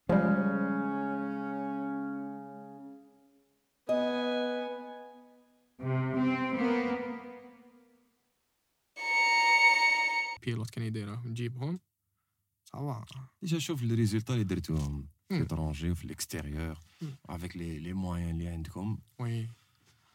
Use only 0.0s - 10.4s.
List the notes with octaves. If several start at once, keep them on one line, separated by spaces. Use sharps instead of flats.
C#3 F3 G3 G#3 C#4
B3 D#5 G#5
C3
C4
A#3 B3
A#5 C#7